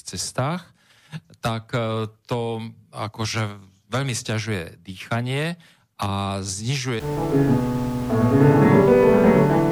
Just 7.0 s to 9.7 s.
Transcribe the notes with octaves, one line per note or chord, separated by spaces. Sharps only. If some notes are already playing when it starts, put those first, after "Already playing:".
Already playing: D3
E3
C#3
B2
A2
B2
C#3
D3
E3
F#3
G3
B3
A3
G3
F#3
D3
E3